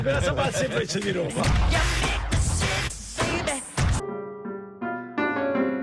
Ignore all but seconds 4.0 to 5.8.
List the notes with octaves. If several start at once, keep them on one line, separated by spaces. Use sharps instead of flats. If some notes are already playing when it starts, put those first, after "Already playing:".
Already playing: C#3 G4
G3
G3
B2 F4
B2 D4
C#4
G3 C4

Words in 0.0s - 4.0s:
quella Sabazia in provincia di Roma.